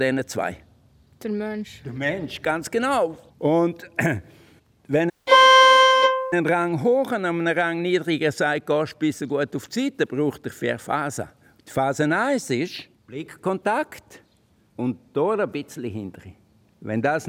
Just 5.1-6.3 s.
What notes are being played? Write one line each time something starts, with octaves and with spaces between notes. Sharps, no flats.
C5